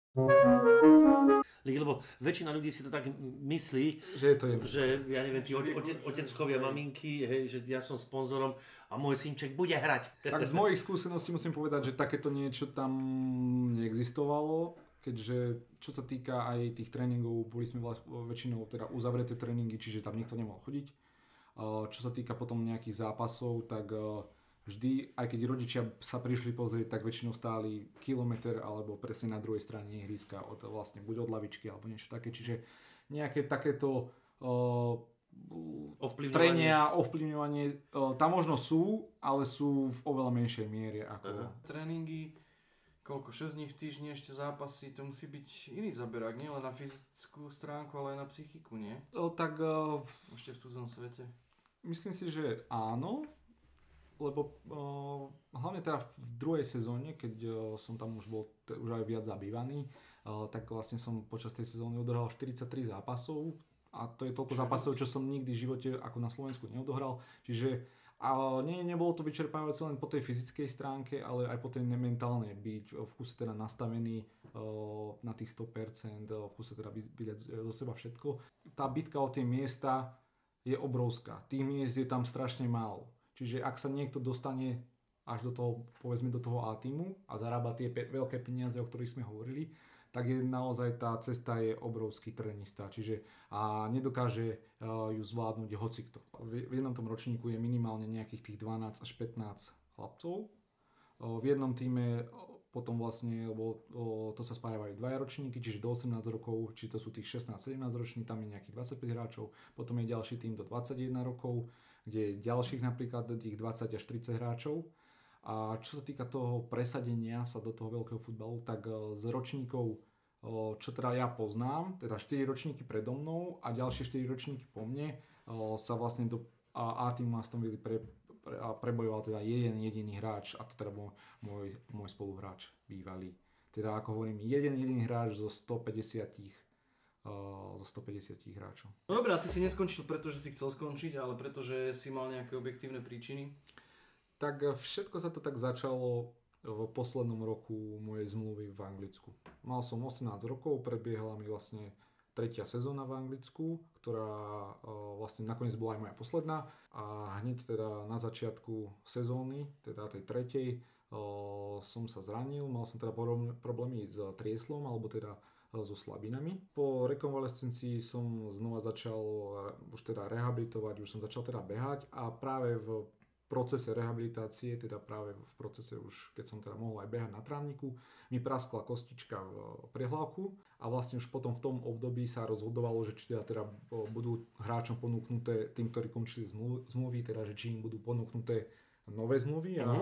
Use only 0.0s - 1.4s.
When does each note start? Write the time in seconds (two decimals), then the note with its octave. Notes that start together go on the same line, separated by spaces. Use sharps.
0.17 C3
0.29 C#5
0.45 B3
0.63 A#4
0.82 D#4
1.03 C#4
1.28 G#4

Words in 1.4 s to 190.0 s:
lige, lebo väčšina ľudí si to tak myslí, Že je to jedno. že ja neviem, tí ote, ote, oteckovia, maminky, hej, že ja som sponzorom a môj synček bude hrať. Tak z mojich skúseností musím povedať, že takéto niečo tam neexistovalo, keďže čo sa týka aj tých tréningov, boli sme väčšinou teda uzavreté tréningy, čiže tam nikto nemohol chodiť. Uh, Čo sa týka potom nejakých zápasov, tak uh, vždy, aj keď rodičia sa prišli pozrieť, tak väčšinou stáli kilometr alebo presne na druhej strane ihriska od vlastne buď od lavičky alebo niečo také. Čiže nejaké takéto uh, Ovplyvňovanie. trenia, ovplyvňovanie, uh, tam možno sú, ale sú v oveľa menšej miere ako... Aha. Tréningy, koľko, 6 dní v týždni ešte zápasy, to musí byť iný zaberák, nie len na fyzickú stránku, ale aj na psychiku, nie? O, tak uh, Ešte v cudzom svete. myslím si, že áno, lebo uh, hlavne teda v druhej sezóne, keď uh, som tam už bol t- už aj viac zabývaný, uh, tak vlastne som počas tej sezóny odohral 43 zápasov a to je toľko zápasov, čo som nikdy v živote ako na Slovensku neodohral. Čiže a nie, nebolo to vyčerpávajúce len po tej fyzickej stránke, ale aj po tej mentálnej byť v kuse teda nastavený uh, na tých 100%, uh, v kuse teda vy- vydať zo seba všetko. Tá bitka o tie miesta je obrovská. Tých miest je tam strašne málo. Čiže ak sa niekto dostane až do toho, povedzme do toho A týmu a zarába tie pe- veľké peniaze, o ktorých sme hovorili, tak je naozaj tá cesta je obrovský trenista. Čiže a nedokáže uh, ju zvládnuť hocikto. V, v jednom tom ročníku je minimálne nejakých tých 12 až 15 chlapcov. O, V jednom týme potom vlastne, lebo to sa spájajú dvaja ročníky, čiže do 18 rokov, či to sú tých 16-17 roční, tam je nejakých 25 hráčov, potom je ďalší tým do 21 rokov, kde je ďalších napríklad tých 20 až 30 hráčov. A čo sa týka toho presadenia sa do toho veľkého futbalu, tak e, z ročníkov, o, čo teda ja poznám, teda 4 ročníky predo mnou a ďalšie 4 ročníky po mne, o, sa vlastne do A, týmu Aston Villa pre, pre, prebojoval teda jeden jediný hráč a to teda môj, môj, môj spoluhráč bývalý. Teda ako hovorím, jeden jediný hráč zo 150 uh, zo 150 hráčov. No dobré, a ty si neskončil, pretože si chcel skončiť, ale pretože si mal nejaké objektívne príčiny? Tak eh, všetko sa to tak začalo v poslednom roku mojej zmluvy v Anglicku. Mal som 18 rokov, prebiehala mi vlastne tretia sezóna v Anglicku, ktorá uh, vlastne nakoniec bola aj moja posledná a hneď teda na začiatku sezóny, teda tej tretej, som sa zranil, mal som teda problémy s trieslom, alebo teda so slabinami. Po rekonvalescencii som znova začal už teda rehabilitovať, už som začal teda behať a práve v procese rehabilitácie, teda práve v procese už, keď som teda mohol aj behať na trávniku, mi praskla kostička v prehlavku a vlastne už potom v tom období sa rozhodovalo, že či teda, teda budú hráčom ponúknuté tým, ktorí končili zmluvy, teda že či im budú ponúknuté nové zmluvy a mhm.